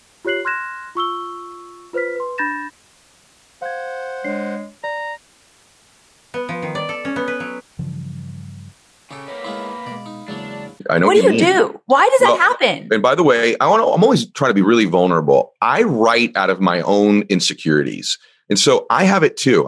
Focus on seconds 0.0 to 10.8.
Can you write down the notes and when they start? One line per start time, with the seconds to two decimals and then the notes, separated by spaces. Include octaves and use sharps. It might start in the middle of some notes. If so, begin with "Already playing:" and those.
0.25 F4 G4 C#5 F#6 C7 F#7
0.45 C6 F6 F#6 G#6 A#6 E7
0.95 F4 C#6 E6 G7
1.93 F4 B4 C5 F6 B6
2.16 B4 C6
2.38 D4 B5 G6 A6 A#6 E7
3.62 C5 F5 F#5 G#6
4.25 G#3 D4 C#5 C7
4.84 D5 A#5
6.34 B3
6.49 F3
6.62 D#3
6.75 D5
6.89 A4
7.05 C#4
7.16 B3
7.28 B4
7.40 F#3
7.79 G2 C#3 E3 F3
9.11 C#3 G4 A4
9.28 A#3 B4 C#5
9.44 G#3 B3 E4 F5 B5 C6
9.86 B2 G#3 D5
10.06 D#4
10.28 E2 C#3 F#3 G#3 A#3 D4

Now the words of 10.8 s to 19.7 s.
I know. What, what do you, do? Why does well, that happen? And by the way, I want to, I'm always trying to be really vulnerable. I write out of my own insecurities. And so I have it too.